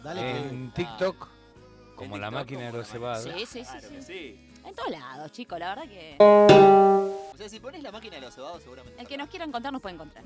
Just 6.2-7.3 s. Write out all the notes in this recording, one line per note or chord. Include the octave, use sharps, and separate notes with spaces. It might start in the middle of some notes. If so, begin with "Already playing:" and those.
Already playing: G#3
G3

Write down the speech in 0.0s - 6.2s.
dale En Ah, TikTok, como la máquina de los cebados. Sí, sí, sí, Claro que sí. sí. En todos lados, chicos, la verdad que.